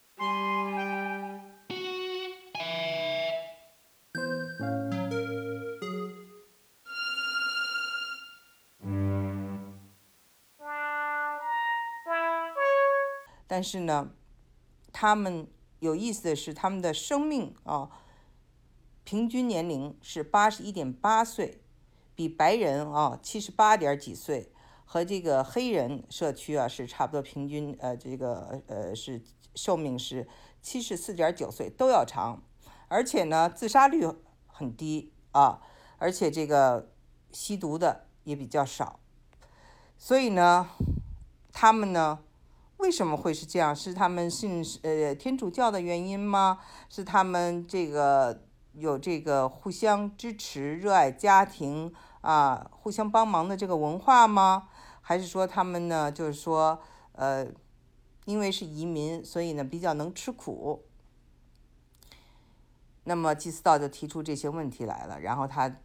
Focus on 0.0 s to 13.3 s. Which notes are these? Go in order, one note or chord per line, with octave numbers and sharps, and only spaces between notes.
G3 G#5 C6
G5
F#4
E5 G#5
E3 B3 C5 G6
A2 C#4 F5
F#3
A#4
F#3 G#4
F6
G2
D4
A#5
E4
C#5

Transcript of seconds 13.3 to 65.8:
但是呢，他们有意思的是，他们的生命啊，平均年龄是八十一点八岁，比白人啊七十八点几岁，和这个黑人社区啊是差不多平均，呃，这个呃是寿命是七十四点九岁都要长，而且呢，自杀率很低啊。而且这个吸毒的也比较少，所以呢，他们呢为什么会是这样？是他们信呃天主教的原因吗？是他们这个有这个互相支持、热爱家庭啊、互相帮忙的这个文化吗？还是说他们呢就是说呃因为是移民，所以呢比较能吃苦？那么祭司道就提出这些问题来了，然后他。